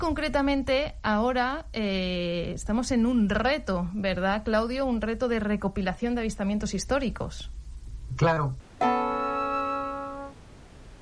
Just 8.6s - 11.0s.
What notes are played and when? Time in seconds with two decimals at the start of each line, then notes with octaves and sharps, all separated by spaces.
8.81 B3 C#4 A4 B4 F#5 E6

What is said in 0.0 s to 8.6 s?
concretamente, ahora eh, estamos en un reto, ¿verdad, Claudio? Un reto de recopilación de avistamientos históricos. Claro,